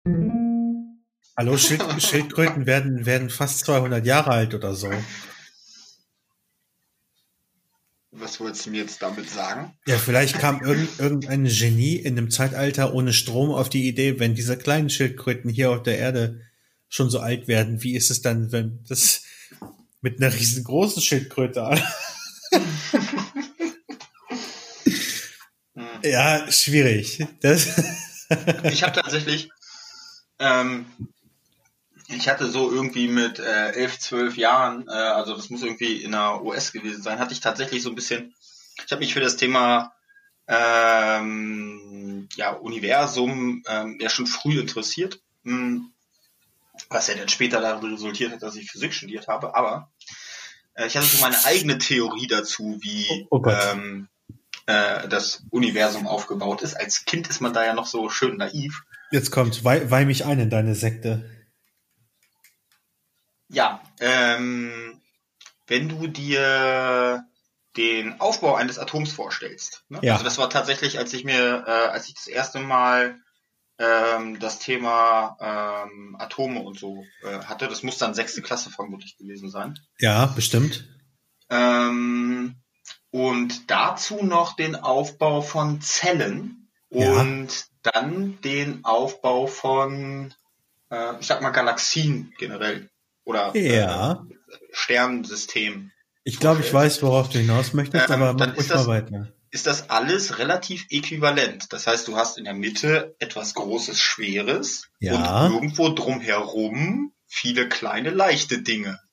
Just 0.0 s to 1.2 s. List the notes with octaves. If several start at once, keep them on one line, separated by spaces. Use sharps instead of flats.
F3
E3
A3
A#3